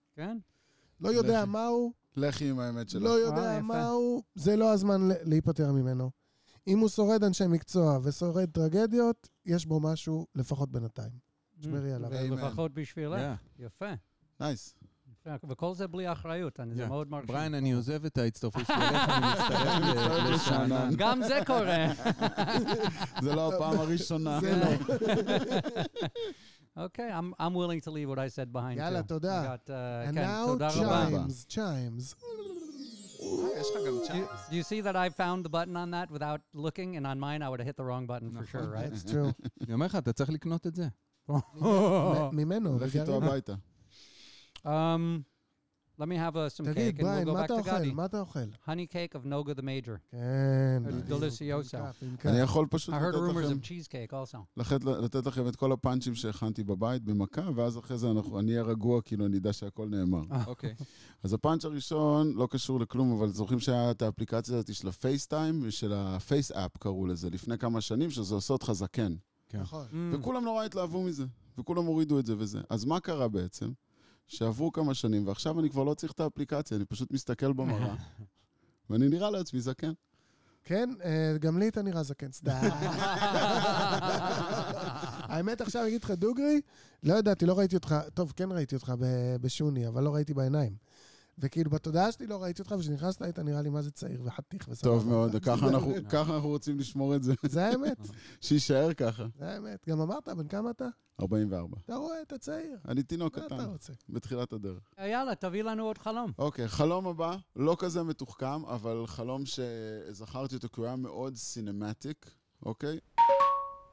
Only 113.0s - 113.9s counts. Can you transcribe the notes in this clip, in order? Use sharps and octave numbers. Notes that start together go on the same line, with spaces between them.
A#5
C#5
C#6